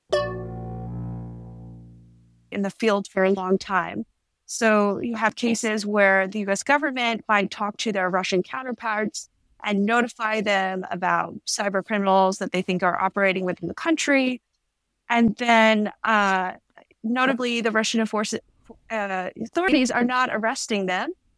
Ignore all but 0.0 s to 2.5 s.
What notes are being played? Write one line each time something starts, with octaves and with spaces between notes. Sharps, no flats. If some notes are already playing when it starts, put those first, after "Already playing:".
A#1 F#4 D5